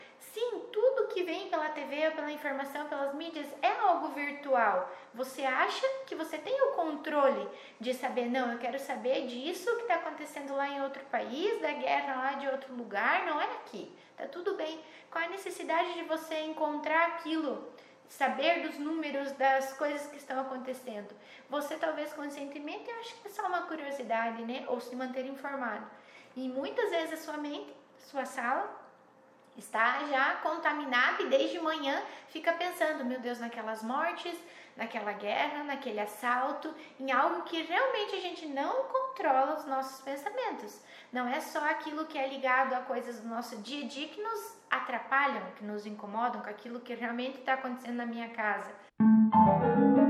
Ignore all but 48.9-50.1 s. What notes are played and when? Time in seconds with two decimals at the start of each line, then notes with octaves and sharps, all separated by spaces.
49.00 A3
49.32 F#2 F3 A3 A5 C6
49.45 F2 E3 G3 D5 F#5 G#5
49.61 B3 C4 A#4 G#5
49.75 G#3 C#4 B4
49.94 A#3 B3 C#4 D4 C#5 D#5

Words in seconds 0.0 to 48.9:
Sim, tudo que vem pela TV, pela informação, pelas mídias é algo virtual. Você acha que você tem o controle de saber, não, eu quero saber disso que está acontecendo lá em outro país, da guerra lá de outro lugar, não é aqui. Tá tudo bem. Qual a necessidade de você encontrar aquilo? Saber dos números das coisas que estão acontecendo. Você talvez conscientemente acha que é só uma curiosidade, né? Ou se manter informado. E muitas vezes a sua mente, sua sala, está já contaminada e desde manhã fica pensando, meu Deus, naquelas mortes, naquela guerra, naquele assalto, em algo que realmente a gente não controla os nossos pensamentos. Não é só aquilo que é ligado a coisas do nosso dia a dia que nos atrapalham, que nos incomodam, com aquilo que realmente está acontecendo na minha casa,